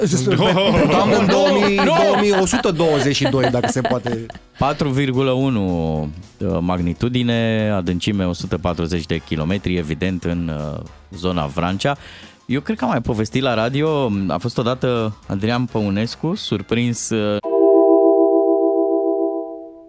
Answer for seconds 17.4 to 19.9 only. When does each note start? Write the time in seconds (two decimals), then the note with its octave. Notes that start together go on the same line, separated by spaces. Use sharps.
17.43 E4 G4 A#4 E5 G5 B5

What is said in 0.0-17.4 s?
Doamne, în 2000, Nu! 2122, dacă se poate. 4,1 uh, magnitudine, adâncime 140 de kilometri, evident în uh, zona Vrancea. Eu cred că am mai povestit la radio, a fost odată Adrian Păunescu, surprins uh,